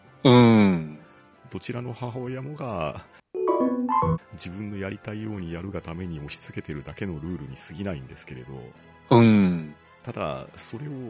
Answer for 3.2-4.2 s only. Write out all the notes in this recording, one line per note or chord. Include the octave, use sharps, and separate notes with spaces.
F#4 A4
E4 F4 D5 D#5 B5 C#6
B3 C4 B4
A5 B5 C6
A1 E2 D#3 E3 B4 C#6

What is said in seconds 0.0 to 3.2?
うん。どちらの母親もが